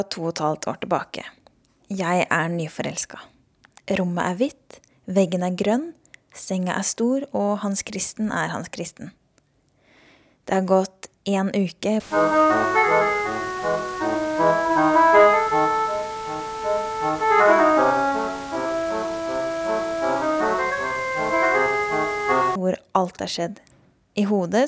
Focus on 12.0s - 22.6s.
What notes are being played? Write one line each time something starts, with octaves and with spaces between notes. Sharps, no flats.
E3 G#3 D#4
D#4
A2 F#4
A4
G#4
E3 G#3 A4
G#4
A2 F#4
E3 G#3 F#4
A2 D#4
E3 G#3 E4
E4
D#3 D#4
E4
G#3 G#4
A4
D#3 A4
G#3
D#3
G#3
D#3
A4
G#4
G#3 F#4
E4
D#4
C3 C#4
F#3 A3
C3 E4
F#3 A3
C3
F#3 A3
C3 C#4
D#4
F#3 A3 F#4
C5
C#5
C3
C5
D#3 A3
E4
F#4
C3 G#4
D#3 A3
C3 F#4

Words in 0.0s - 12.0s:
to og et halvt år tilbake. Jeg er nyforelska. Rommet er hvitt, veggen er grønn, senga er stor, og Hans Kristen er Hans Kristen. Det har gått en uke